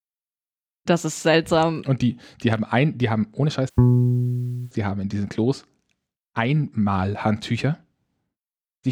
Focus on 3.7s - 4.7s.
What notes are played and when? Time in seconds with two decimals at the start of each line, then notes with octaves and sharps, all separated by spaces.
3.78 B2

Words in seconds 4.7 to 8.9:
die haben in diesen Klos einmal Handtücher, die